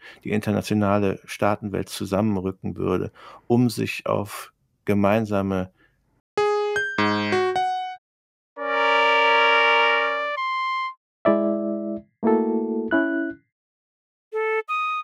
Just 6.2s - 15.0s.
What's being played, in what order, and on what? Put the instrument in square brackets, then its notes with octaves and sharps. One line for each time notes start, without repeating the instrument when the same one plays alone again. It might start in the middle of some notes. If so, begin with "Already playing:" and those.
[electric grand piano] G#4
G6
G#2
F#4
F#5
[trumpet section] C#4 A#4 [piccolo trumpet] D5
[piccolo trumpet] C6
[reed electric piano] G#3 E4 D5 E5
A3 A#3 E4 F#4 A4
C#4 E4 F#6
[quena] A4
D#6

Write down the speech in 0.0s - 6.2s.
die internationale Staatenwelt zusammenrücken würde, um sich auf gemeinsame